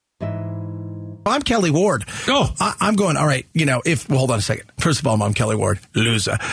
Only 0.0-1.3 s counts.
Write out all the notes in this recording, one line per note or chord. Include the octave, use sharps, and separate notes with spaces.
G#2 E3 D#5 E5